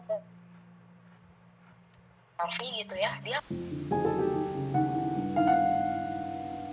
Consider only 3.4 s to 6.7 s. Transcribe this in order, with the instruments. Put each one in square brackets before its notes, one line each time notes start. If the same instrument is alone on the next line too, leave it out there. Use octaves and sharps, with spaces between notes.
[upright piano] F2
D3
F2 G#4 G#5
A4 A5
F#3
G4 G5
D#2
C#3
D#2 F#5
E3
G2
D#3 F5
F#5